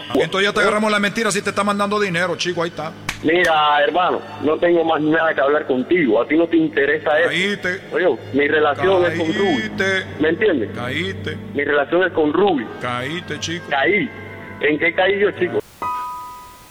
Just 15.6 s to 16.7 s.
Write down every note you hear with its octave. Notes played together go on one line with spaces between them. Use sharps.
B5 D#6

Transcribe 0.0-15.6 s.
Entonces ya te agarramos la mentira si te está mandando dinero, chico, ahí está. Mira, hermano, no tengo más nada que hablar contigo. A ti no te interesa eso. Caíste. Oye, mi relación es con Ruby. ¿Me entiendes? Caíste. Mi relación es con Ruby. Caíste, chico. Caí. ¿En qué caí yo, chico?